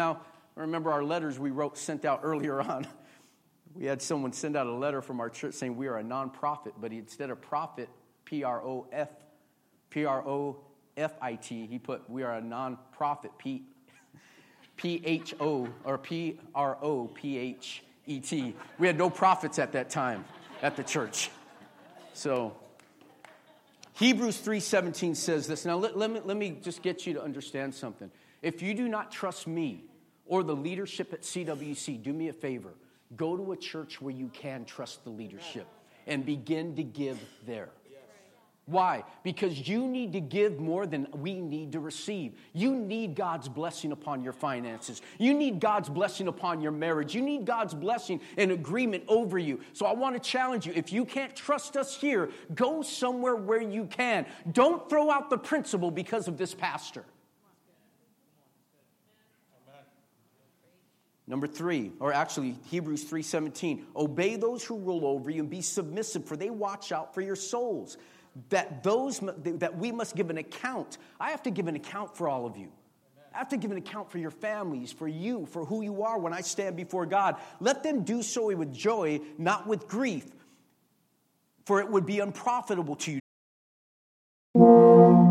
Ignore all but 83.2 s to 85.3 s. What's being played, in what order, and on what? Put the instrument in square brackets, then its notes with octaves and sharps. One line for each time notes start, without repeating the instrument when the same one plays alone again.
[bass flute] F3 [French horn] A#3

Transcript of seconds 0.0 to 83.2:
Now, remember our letters we wrote, sent out earlier on. We had someone send out a letter from our church saying we are a nonprofit, but instead of profit, P R O F, P R O F I T, he put we are a nonprofit, P P H O or P R O P H E T. We had no profits at that time at the church. So Hebrews 3:17 says this. Now let, let, me, let me just get you to understand something. If you do not trust me, or the leadership at CWC, do me a favor. Go to a church where you can trust the leadership and begin to give there. Why? Because you need to give more than we need to receive. You need God's blessing upon your finances. You need God's blessing upon your marriage. You need God's blessing and agreement over you. So I want to challenge you if you can't trust us here, go somewhere where you can. Don't throw out the principle because of this pastor. Number three, or actually Hebrews 3:17, obey those who rule over you and be submissive, for they watch out for your souls. That those that we must give an account. I have to give an account for all of you. I have to give an account for your families, for you, for who you are when I stand before God. Let them do so with joy, not with grief, for it would be unprofitable to you.